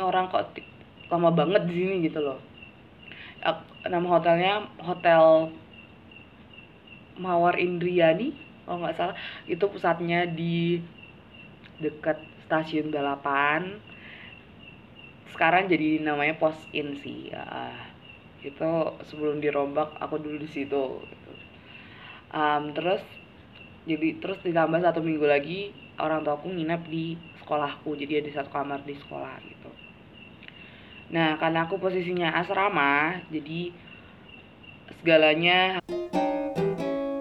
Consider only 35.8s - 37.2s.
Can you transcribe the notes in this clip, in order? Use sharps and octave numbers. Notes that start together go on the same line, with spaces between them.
F4 D#5
D4 D#4 C#5 D#5 G5
E3 G#3 G4
C#4 E4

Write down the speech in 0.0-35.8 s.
orang kok lama banget di sini gitu loh. Nama hotelnya hotel Mawar Indriani kalau nggak salah. Itu pusatnya di dekat stasiun balapan sekarang jadi namanya pos in sih ya itu sebelum dirombak aku dulu di situ. Um, terus jadi terus ditambah satu minggu lagi orang tua aku nginep di sekolahku. Jadi ada satu kamar di sekolah gitu. Nah karena aku posisinya asrama jadi segalanya